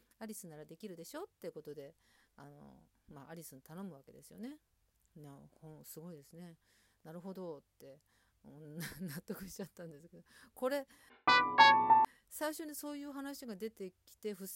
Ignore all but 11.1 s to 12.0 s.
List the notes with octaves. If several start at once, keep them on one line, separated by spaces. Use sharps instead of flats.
B4 B5 D6
C#5 A5 C#6
A5